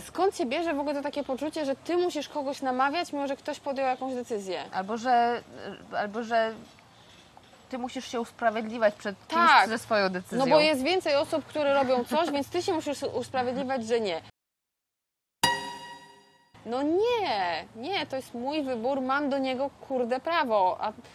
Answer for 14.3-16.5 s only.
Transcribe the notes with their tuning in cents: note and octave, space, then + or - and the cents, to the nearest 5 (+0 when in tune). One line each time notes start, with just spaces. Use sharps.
A#5 +45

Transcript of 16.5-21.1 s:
No nie, nie, to jest mój wybór, mam do niego kurde prawo, a